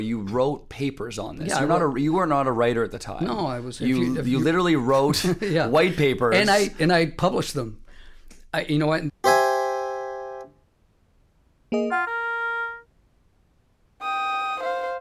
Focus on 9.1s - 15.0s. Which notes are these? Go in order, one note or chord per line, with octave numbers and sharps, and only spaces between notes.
G4 C5 E5 G#5
A#3 G#4 D#5
F4 F#5
A#4 F6
G5 D#6
C5 F5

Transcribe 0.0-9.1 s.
you wrote papers on this. Yeah, You're not a you were not a writer at the time. No, I was you you, you, literally wrote yeah. white papers. And I and I published them. I, you know what?